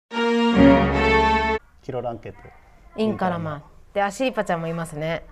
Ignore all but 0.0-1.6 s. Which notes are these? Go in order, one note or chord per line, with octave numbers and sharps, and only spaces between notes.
A#3 A#4
C#2 C#3 F#3
A3 A4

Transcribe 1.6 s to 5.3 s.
キロランケット。インカラマンでアシリパちゃんもいますね。